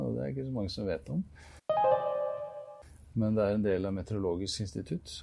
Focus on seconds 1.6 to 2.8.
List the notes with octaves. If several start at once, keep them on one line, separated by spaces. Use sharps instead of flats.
D#5
G#5
C5
D5